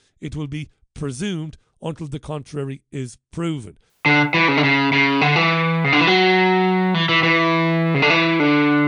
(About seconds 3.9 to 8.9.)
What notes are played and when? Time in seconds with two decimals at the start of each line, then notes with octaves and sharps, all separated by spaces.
4.06 D3
4.34 E3
4.48 C#3
4.57 D3
4.64 C#3
4.93 C#3
5.21 D3
5.36 E3
5.84 C#3
5.92 D3
6.01 E3
6.07 F#3
6.94 E3
7.09 E3
7.23 E3
7.94 C#3
8.02 D3
8.10 E3
8.40 D3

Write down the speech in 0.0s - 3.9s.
It will be presumed until the contrary is proven.